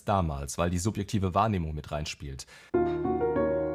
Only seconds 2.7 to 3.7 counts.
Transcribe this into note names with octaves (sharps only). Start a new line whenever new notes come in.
D#2 F4
D#2 F#4
A#4
D#2 C#5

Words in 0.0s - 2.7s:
damals, weil die subjektive Wahrnehmung mit reinspielt.